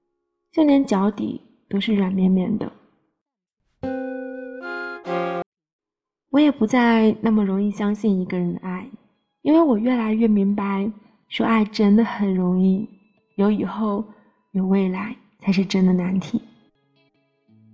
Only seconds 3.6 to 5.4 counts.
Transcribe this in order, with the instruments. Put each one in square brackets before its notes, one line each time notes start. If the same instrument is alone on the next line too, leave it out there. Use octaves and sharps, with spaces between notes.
[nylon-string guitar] C4 [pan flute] B4
[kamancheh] F4 G#4 [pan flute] F6
[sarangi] F3 [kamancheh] C#4 G5 [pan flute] G4